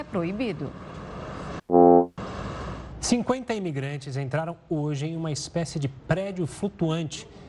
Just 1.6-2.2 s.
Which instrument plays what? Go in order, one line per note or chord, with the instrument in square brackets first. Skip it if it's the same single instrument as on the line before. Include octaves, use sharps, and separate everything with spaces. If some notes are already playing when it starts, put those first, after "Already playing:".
[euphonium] F2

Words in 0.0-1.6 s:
proibido.